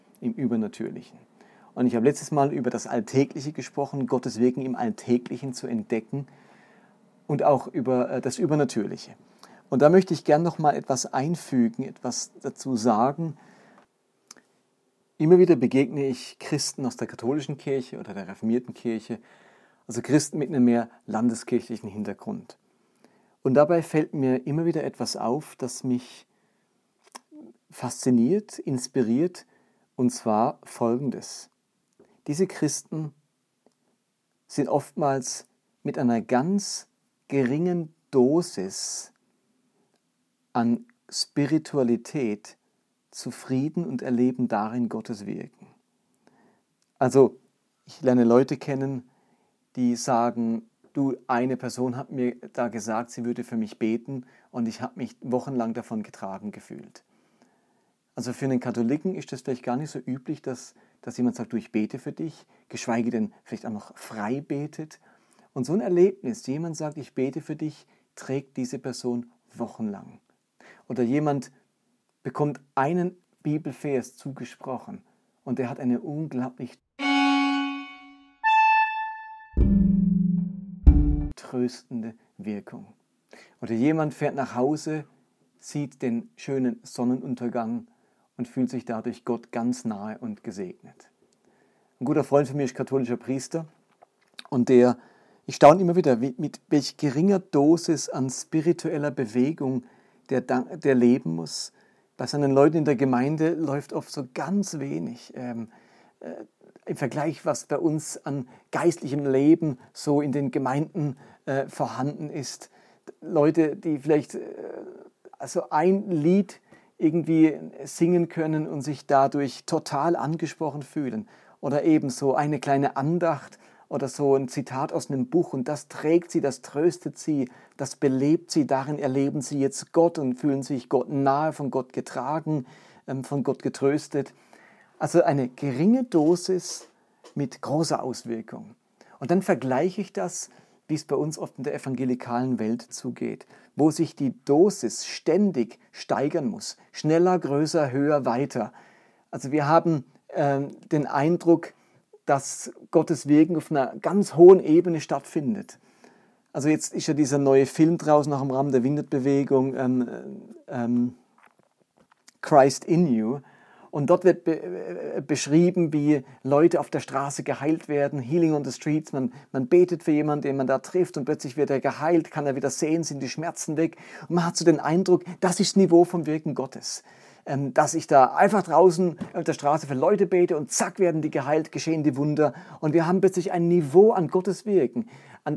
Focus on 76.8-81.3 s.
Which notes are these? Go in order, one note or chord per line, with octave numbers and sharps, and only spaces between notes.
C#4 F#5
A5
F3 G3
D3 D4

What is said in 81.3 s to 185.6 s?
tröstende Wirkung. Oder jemand fährt nach Hause, sieht den schönen Sonnenuntergang und fühlt sich dadurch Gott ganz nahe und gesegnet. Ein guter Freund von mir ist katholischer Priester und der, ich staune immer wieder, mit welch geringer Dosis an spiritueller Bewegung der, der leben muss. Bei seinen Leuten in der Gemeinde läuft oft so ganz wenig. Ähm, äh, Im Vergleich, was bei uns an geistlichem Leben so in den Gemeinden äh, vorhanden ist. Leute, die vielleicht äh, also ein Lied irgendwie singen können und sich dadurch total angesprochen fühlen oder ebenso eine kleine Andacht oder so ein Zitat aus einem Buch und das trägt sie, das tröstet sie, das belebt sie, darin erleben sie jetzt Gott und fühlen sich Gott nahe, von Gott getragen, ähm, von Gott getröstet. Also eine geringe Dosis mit großer Auswirkung. Und dann vergleiche ich das, wie es bei uns oft in der evangelikalen Welt zugeht, wo sich die Dosis ständig steigern muss. Schneller, größer, höher, weiter. Also wir haben äh, den Eindruck, dass Gottes Wirken auf einer ganz hohen Ebene stattfindet. Also jetzt ist ja dieser neue Film draußen nach dem Rahmen der Windetbewegung, ähm, ähm, Christ in You. Und dort wird be äh, beschrieben, wie Leute auf der Straße geheilt werden, Healing on the Streets. Man, man betet für jemanden, den man da trifft und plötzlich wird er geheilt, kann er wieder sehen, sind die Schmerzen weg. Und man hat so den Eindruck, das ist das Niveau vom Wirken Gottes. Ähm, dass ich da einfach draußen auf der Straße für Leute bete und zack werden die geheilt, geschehen die Wunder. Und wir haben plötzlich ein Niveau an Gottes Wirken, an